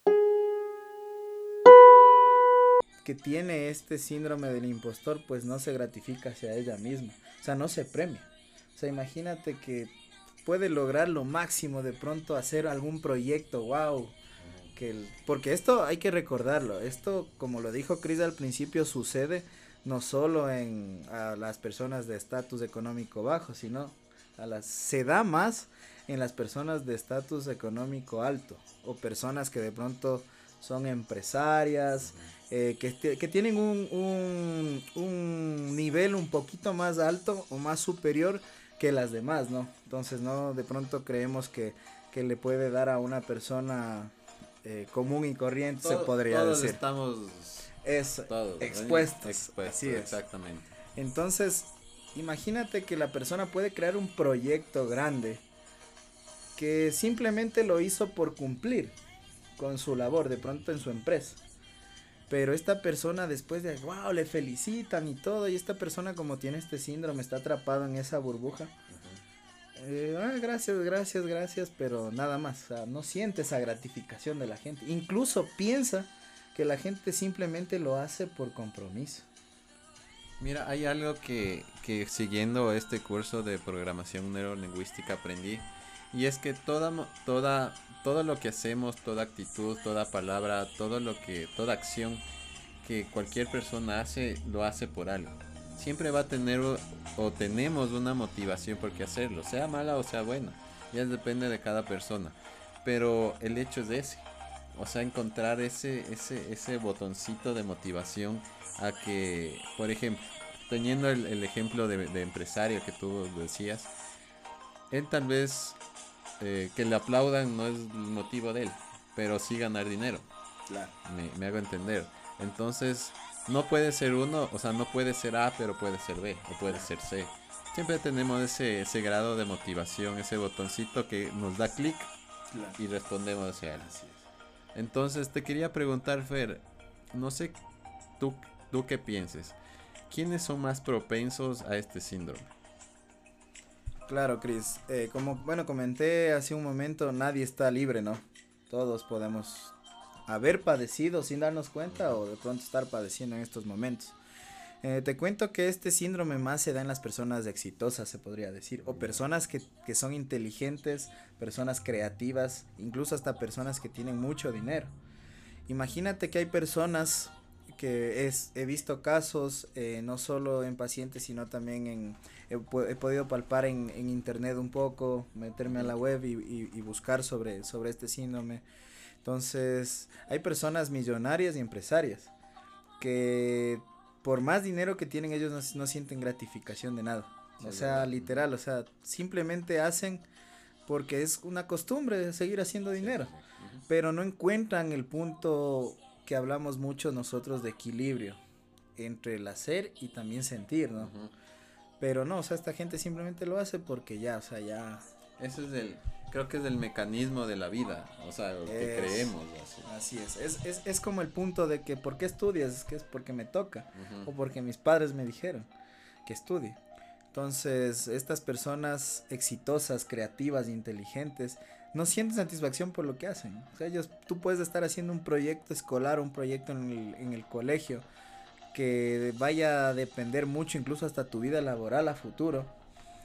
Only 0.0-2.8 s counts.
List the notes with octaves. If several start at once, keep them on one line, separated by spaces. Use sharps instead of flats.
G#4
B4